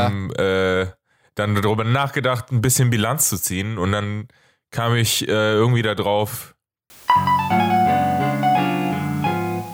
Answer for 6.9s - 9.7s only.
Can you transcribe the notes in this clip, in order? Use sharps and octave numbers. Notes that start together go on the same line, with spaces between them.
B5
F#2 C#3
B5
A5
G#2 F#3 A3 F4 F#5
G#5
F#5
F#2 C#3 G#3 B3 D4
C#3 G#3 D4
F#5
C#3 F#3 B3 D4 F4 G#5
F#2 D3 G#3
G#2 F3 B3 F4 G#5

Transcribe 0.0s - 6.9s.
haben äh, dann darüber nachgedacht, ein bisschen Bilanz zu ziehen und dann kam ich äh, irgendwie darauf,